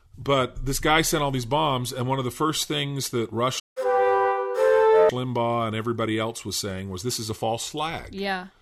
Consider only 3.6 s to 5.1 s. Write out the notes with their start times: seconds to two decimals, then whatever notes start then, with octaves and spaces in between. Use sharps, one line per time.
3.77 C5
3.83 G4 B4
4.56 A4 C5
4.93 D#5